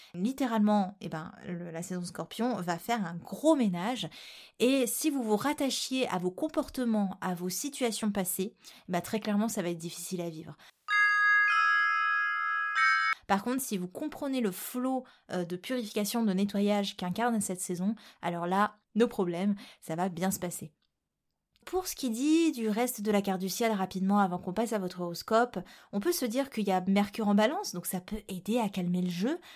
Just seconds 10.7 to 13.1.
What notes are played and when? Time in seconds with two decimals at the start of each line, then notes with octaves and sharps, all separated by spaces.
10.88 D#6 G#6 C7
11.48 E6 F6 D#7
12.76 E6 G6 A#6 C#7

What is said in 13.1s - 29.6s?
Par contre, si vous comprenez le flot euh, de purification, de nettoyage qu'incarne cette saison, alors là, nos problèmes, ça va bien se passer. Pour ce qui dit du reste de la carte du ciel rapidement avant qu'on passe à votre horoscope, on peut se dire qu'il y a Mercure en balance, donc ça peut aider à calmer le jeu,